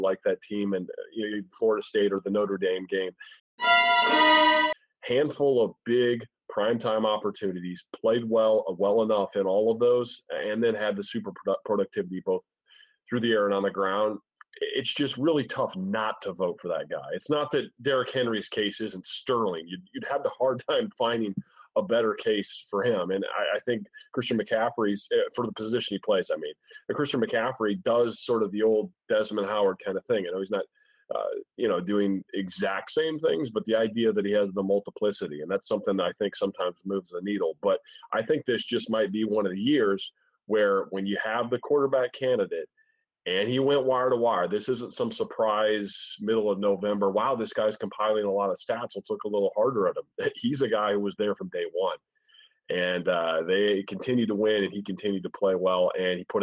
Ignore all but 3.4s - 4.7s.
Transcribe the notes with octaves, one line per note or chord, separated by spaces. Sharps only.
F5 B5
D#4 B5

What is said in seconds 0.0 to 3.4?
like that team, and uh, you know, Florida State or the Notre Dame game,